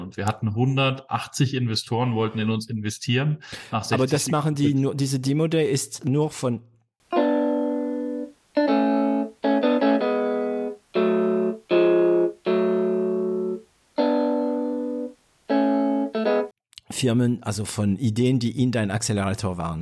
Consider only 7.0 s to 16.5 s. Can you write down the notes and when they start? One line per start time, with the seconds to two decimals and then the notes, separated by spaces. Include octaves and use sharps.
7.13 F4
7.16 B3 D4
8.57 D4
8.68 A3 C#4
9.44 A3 C#4
9.63 B3 D4
9.81 A3 C#4
10.01 G#3 B3
10.95 F#3 A3
11.71 F3 G#3
12.46 F#3 A3
13.98 B3 D4
15.50 A3 C#4
16.15 A3
16.26 G#3 B3